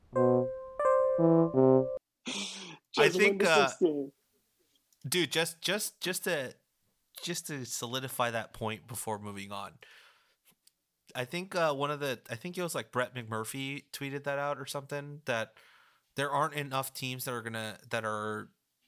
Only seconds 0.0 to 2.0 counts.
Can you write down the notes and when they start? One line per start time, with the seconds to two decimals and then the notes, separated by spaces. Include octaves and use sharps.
0.15 B2 C5
0.79 D5
0.85 C5
1.19 E3
1.54 C3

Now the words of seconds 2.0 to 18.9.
I think, uh, dude just just just to just to solidify that point before moving on i think uh, one of the i think it was like brett mcmurphy tweeted that out or something that there aren't enough teams that are gonna that are